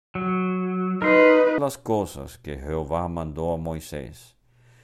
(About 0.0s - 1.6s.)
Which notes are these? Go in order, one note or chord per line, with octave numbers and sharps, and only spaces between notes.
F#3
D#4 A#4 B4 C6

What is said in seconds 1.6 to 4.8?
las cosas que Jehová mandó a Moisés.